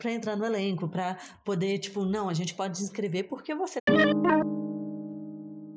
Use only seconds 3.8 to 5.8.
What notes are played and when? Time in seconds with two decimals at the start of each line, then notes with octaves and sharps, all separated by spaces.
3.87 D#3 G#3 D4 G#4 D5
3.96 D#5
4.04 D5
4.24 F4
4.29 D#4